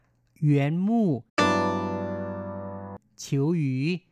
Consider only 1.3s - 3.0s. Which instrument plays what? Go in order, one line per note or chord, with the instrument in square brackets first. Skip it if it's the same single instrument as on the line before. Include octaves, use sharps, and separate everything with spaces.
[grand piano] G2 F#3 B3 E4 [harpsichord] D4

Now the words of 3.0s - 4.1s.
เฉียวหยี